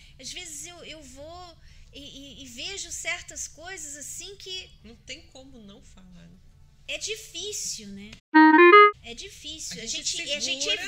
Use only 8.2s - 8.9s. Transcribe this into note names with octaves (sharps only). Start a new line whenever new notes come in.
D#4
D#4
F4
G#4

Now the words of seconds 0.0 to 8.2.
Às vezes eu, eu vou e, e- e vejo certas coisas assim que Não tem como não falar. né? é difícil, né?